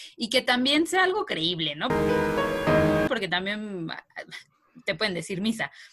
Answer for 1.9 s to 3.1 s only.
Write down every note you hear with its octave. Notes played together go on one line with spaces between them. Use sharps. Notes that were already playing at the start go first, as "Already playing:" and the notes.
Already playing: E2 D#3 G#3 A#4
B4
C#5
E2 D#3 G#3 D#5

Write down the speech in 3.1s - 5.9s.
Porque también te pueden decir misa,